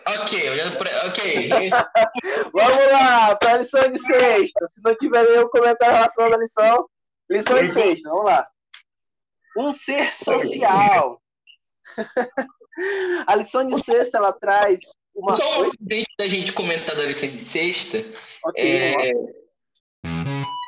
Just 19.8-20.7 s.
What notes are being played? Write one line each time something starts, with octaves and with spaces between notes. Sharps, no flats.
E2
C#3
B5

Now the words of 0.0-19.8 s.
Ok, olhando pra... Ok. Vamos lá, para a lição de sexta. Se não tiver nenhum comentário relacionado à lição, lição de sexta, vamos lá. Um ser social. a lição de sexta, ela traz uma Só coisa... antes da gente comentar da lição de sexta, Ok, vamos lá.